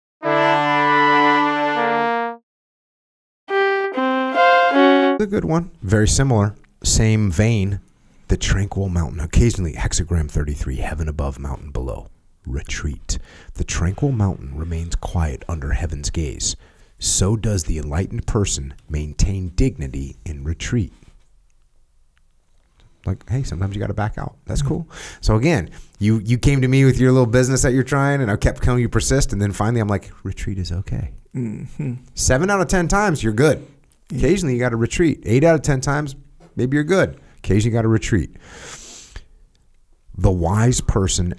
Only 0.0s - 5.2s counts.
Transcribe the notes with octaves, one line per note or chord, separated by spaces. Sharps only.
D3 D4 E4
B5
A#3
G4
C4
C5 F5
C#4 F#4